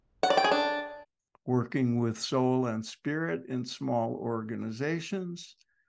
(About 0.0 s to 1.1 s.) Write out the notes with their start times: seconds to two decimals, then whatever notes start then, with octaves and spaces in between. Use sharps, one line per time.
0.23 F#5
0.30 D5
0.37 G5
0.44 G#4
0.51 D4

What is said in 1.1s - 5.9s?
Working with Soul and Spirit in Small Organizations,